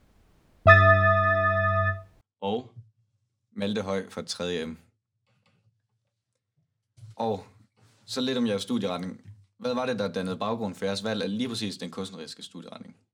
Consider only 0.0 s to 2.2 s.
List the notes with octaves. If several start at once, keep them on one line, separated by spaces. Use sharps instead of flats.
G2 E5 D#6 A6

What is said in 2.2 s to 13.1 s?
og Malte Høj fra 3. M. Og så lidt om jeres studieretning. Hvad var det, der dannede baggrund for jeres valg af lige præcis den kunstneriske studieretning?